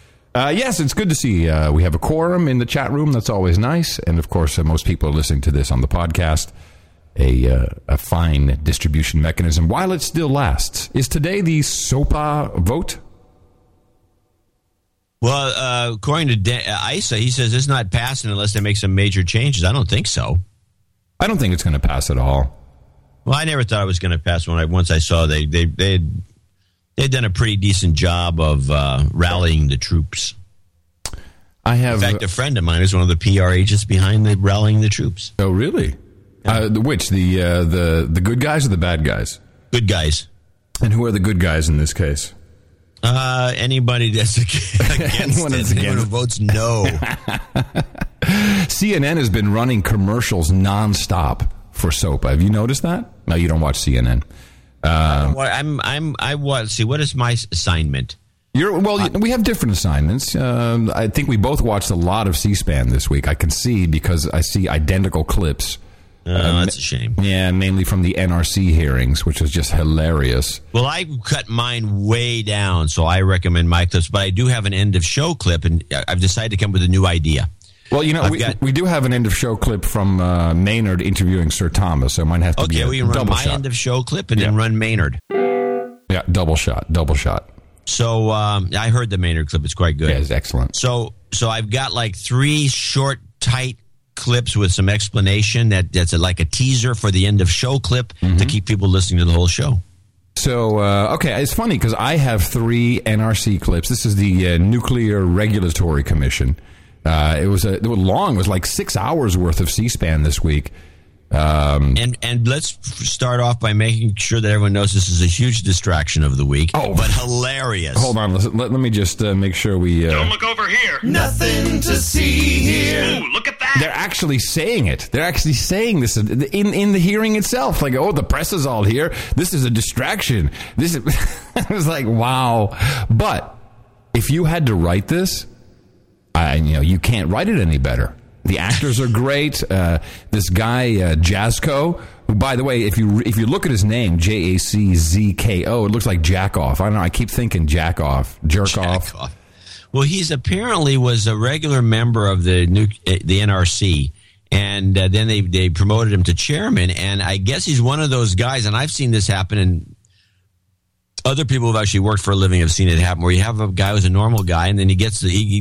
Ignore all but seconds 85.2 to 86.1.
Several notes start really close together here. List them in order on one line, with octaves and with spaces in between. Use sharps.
G4 F5 B3